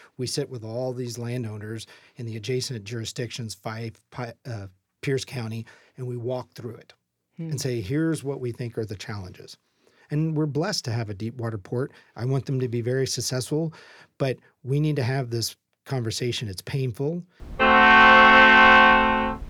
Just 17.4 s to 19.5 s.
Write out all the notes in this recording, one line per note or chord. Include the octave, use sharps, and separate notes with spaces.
A3 C4 F#4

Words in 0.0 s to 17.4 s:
We sit with all these landowners in the adjacent jurisdictions, Fife uh, Pierce County, and we walk through it mm. and say, here's what we think are the challenges. And we're blessed to have a deep water port. I want them to be very successful, but we need to have this conversation. It's painful,